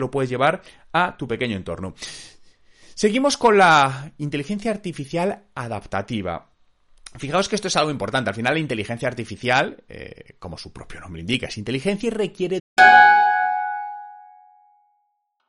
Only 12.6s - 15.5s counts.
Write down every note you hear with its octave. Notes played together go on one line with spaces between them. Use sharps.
F#5 G#5